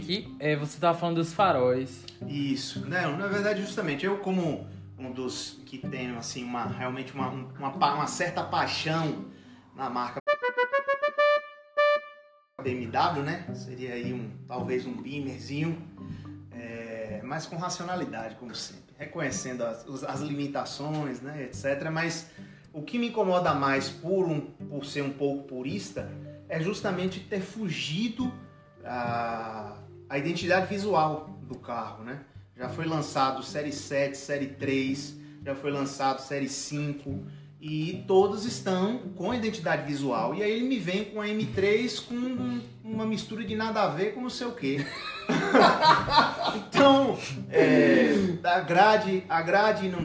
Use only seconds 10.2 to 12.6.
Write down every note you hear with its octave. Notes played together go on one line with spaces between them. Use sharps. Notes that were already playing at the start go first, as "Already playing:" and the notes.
D5
B4
B4
C#5
C#5
D5
D5
D5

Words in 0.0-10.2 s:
aqui, é, você tava falando dos faróis. Isso, não, na verdade, justamente, eu como um dos que tem assim, uma, realmente uma, uma, uma certa paixão na marca